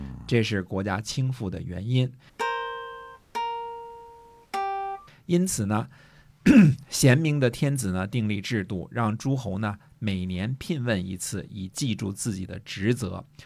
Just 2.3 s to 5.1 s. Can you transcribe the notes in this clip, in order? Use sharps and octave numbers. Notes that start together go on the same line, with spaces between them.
A#4 C5
A#4
G4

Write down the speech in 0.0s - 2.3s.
这是国家倾覆的原因。